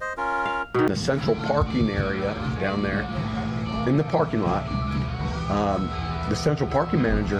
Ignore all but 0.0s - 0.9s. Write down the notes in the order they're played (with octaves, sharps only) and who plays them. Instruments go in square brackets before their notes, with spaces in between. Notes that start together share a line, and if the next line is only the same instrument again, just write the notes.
[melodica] C5 D#5
C#4 F4 A#4
[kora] F5
B2 D#3